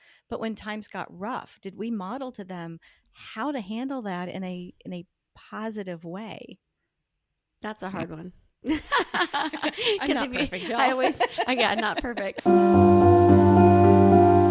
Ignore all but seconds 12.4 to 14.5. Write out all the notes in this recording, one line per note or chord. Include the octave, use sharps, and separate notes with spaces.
G3 F4
G2 F4
G2 F4
G2 D4
G3 F4
G3 G4
G3 F4